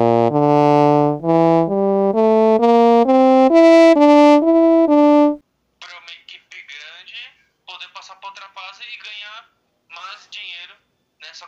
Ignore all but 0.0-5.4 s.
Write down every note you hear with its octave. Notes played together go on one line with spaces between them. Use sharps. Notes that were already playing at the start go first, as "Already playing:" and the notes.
Already playing: A#2
D3
E3
G3
A3
A#3
C4
E4
D4
E4
D4